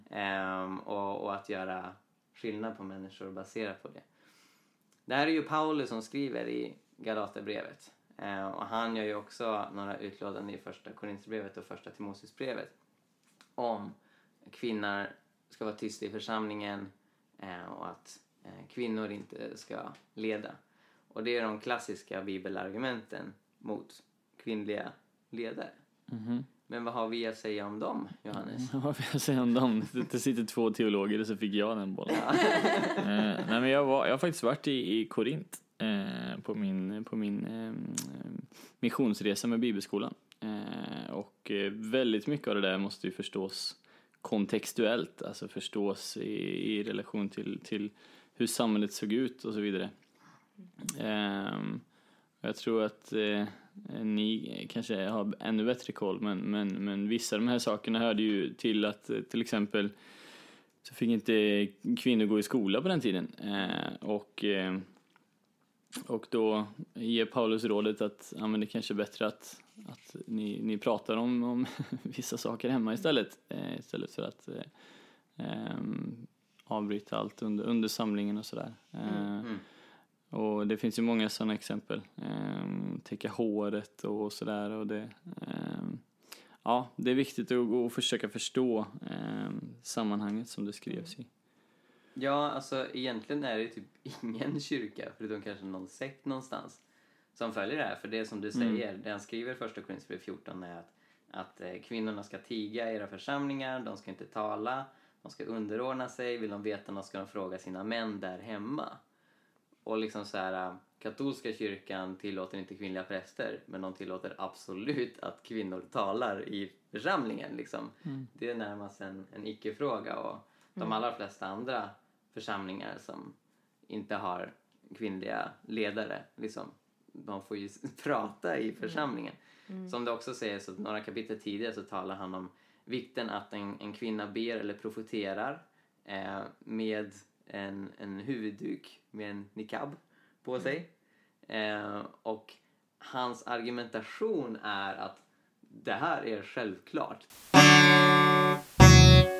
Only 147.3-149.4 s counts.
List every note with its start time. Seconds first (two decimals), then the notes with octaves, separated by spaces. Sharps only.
147.54 D3 F#3
148.80 D#2 C3 E3 F#3